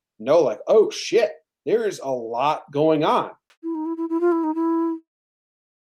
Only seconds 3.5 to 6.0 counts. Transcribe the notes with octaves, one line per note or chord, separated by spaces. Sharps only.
E4
D#4
E4
E4
E4
F4
E4
D#4
E4